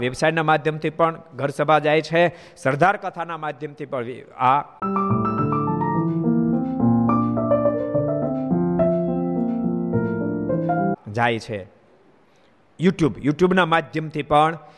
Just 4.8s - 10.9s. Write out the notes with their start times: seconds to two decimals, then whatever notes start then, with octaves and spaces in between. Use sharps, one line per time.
4.82 G3 E6
4.96 D6
5.10 A2 D6
5.25 E6
5.38 D3 E6
5.52 D6
5.67 F3 A5
5.81 A#5
5.95 E3
6.24 A#3
6.53 C4
6.80 A#2
7.08 D4 D6
7.37 D4 E5
7.51 D5
7.65 D4 D5
7.74 A#4
7.80 C5
7.94 D3 D5
8.08 E5
8.22 C4 E5
8.51 F3
8.79 F3 E5
9.08 C4
9.36 A#3
9.64 F3
9.93 A2 A#4
10.21 D4
10.49 E3 C5
10.69 F5
10.78 G3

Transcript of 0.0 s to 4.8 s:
વેબસાઇટના માધ્યમથી પણ ઘર સભા જાય છે, સરદાર કથાના માધ્યમથી પણ આ